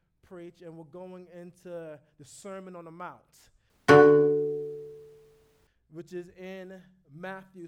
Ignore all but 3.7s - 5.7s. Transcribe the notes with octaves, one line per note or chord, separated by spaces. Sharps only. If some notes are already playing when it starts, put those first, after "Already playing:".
D3 F#4